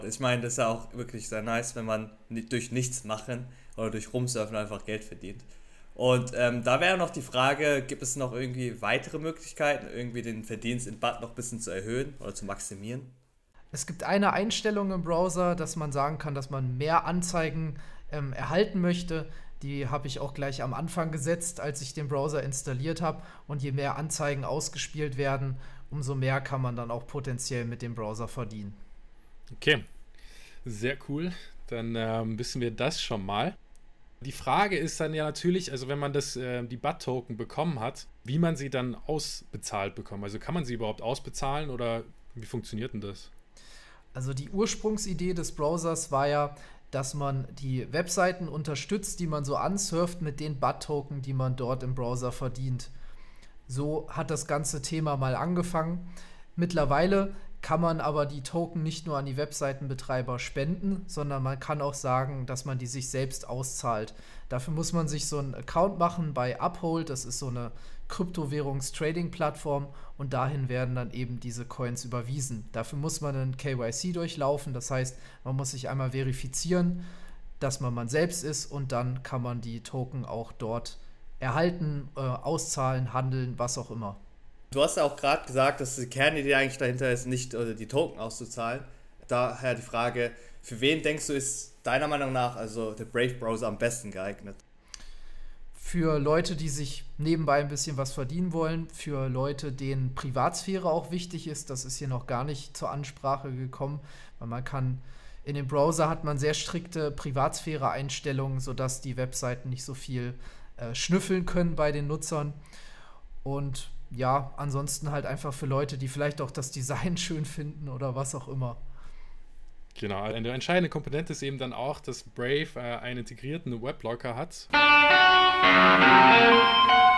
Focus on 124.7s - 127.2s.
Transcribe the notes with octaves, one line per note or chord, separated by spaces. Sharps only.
D4
F#4
F#2
C3
A#3
C6
F#5